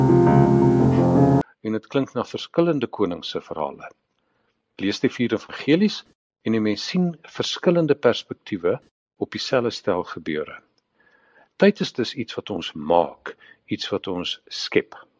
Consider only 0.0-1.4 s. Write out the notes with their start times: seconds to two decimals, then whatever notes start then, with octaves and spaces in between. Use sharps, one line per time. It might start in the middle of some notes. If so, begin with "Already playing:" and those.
Already playing: C#2 C3
0.09 F3
0.26 C#2
0.45 C#2
0.62 C3
0.80 F1
0.97 F2
1.15 C#3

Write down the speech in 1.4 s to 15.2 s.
en dit klink na verskillende konings se verhale. Lees die vier evangelies en jy mens sien verskillende perspektiewe op dieselfde stel gebeure. Tyd is dus iets wat ons maak, iets wat ons skep.